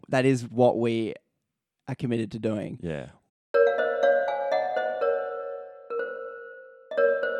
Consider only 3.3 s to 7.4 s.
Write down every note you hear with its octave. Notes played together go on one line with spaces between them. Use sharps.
A#4 C#5
F5
C5 D#5
C#5 F5
F5 G#5
D#5 F#5
C5 D#5
A#4 C#5
A#4
C5
D#5
A#4 C#5
C5